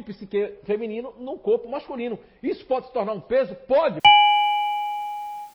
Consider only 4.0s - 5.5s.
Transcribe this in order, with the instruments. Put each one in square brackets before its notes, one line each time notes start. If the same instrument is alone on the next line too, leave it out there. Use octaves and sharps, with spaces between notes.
[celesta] G#5 D7 F#7